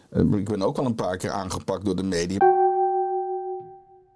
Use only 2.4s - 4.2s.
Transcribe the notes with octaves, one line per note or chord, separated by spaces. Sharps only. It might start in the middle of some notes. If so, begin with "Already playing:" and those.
F#4 G5